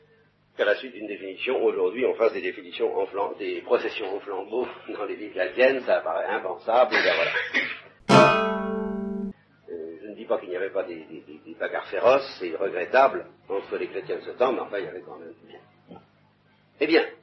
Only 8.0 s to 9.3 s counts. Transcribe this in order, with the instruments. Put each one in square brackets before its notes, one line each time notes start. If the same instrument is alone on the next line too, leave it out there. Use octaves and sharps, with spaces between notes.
[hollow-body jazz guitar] G3 A3 A4 D#5